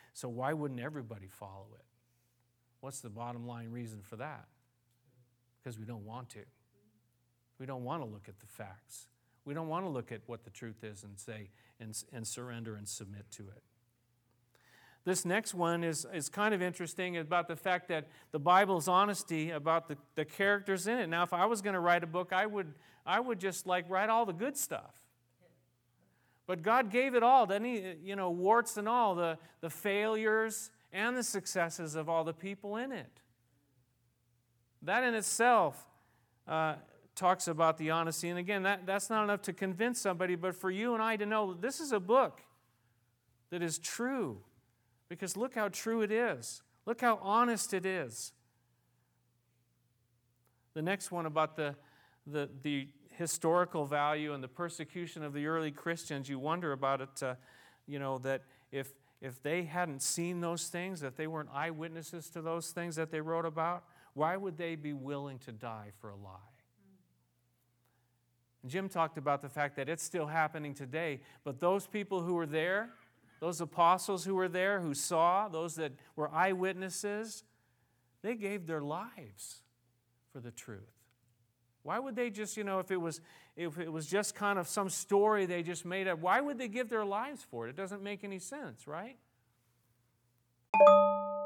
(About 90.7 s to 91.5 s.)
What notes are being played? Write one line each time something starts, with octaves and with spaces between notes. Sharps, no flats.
A5
D5
D#6